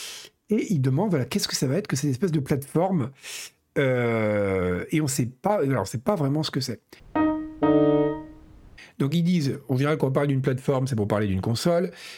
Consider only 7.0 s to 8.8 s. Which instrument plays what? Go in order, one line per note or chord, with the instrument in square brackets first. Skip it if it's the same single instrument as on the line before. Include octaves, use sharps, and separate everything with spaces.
[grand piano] D#4
[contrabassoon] D3 [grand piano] D#4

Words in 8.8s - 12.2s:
Donc ils disent, on dirait qu'on parle d'une plateforme, c'est pour parler d'une console.